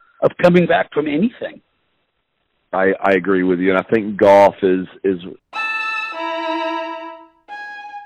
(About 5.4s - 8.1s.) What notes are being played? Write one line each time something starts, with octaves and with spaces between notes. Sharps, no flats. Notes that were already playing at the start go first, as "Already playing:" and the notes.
A5 E6
E4 A#5
G#5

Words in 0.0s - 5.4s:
of coming back from anything. I I agree with you, and I think golf is is